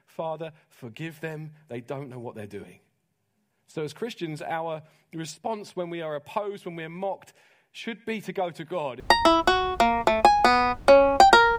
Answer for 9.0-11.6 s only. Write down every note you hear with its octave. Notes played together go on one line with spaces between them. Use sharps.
A#5
E4
F#4
A#3
A3
G#5
B3
C#4
G5
A#4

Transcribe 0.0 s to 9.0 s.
Father, forgive them. They don't know what they're doing. So, as Christians, our response when we are opposed, when we are mocked, should be to go to God.